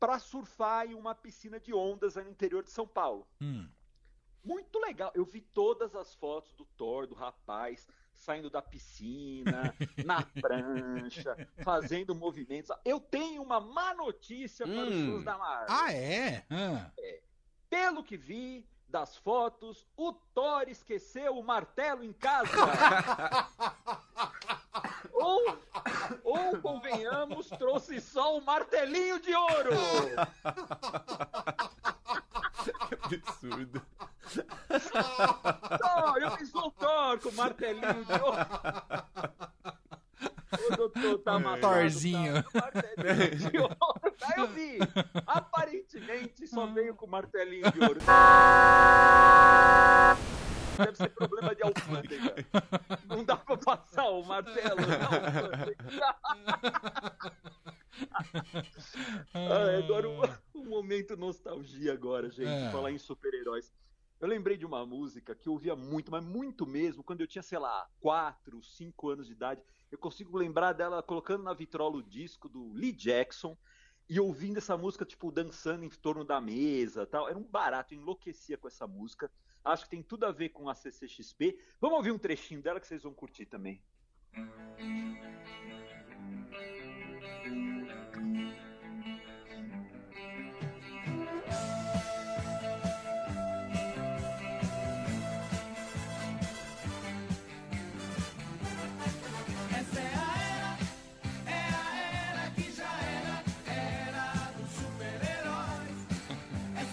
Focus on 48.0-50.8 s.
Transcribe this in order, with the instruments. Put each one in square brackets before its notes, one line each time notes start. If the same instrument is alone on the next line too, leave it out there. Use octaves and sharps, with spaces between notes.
[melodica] C4 F#4 B4 C#5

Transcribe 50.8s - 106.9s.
Deve ser problema de alfândega. Não dá pra passar o martelo. Ah, agora um, um momento nostalgia agora, gente. É. Falar em super-heróis. Eu lembrei de uma música que eu ouvia muito, mas muito mesmo, quando eu tinha, sei lá, 4, 5 anos de idade. Eu consigo lembrar dela colocando na vitrola o disco do Lee Jackson e ouvindo essa música, tipo, dançando em torno da mesa tal. Era um barato, eu enlouquecia com essa música. Acho que tem tudo a ver com a CCXP. Vamos ouvir um trechinho dela que vocês vão curtir também. Essa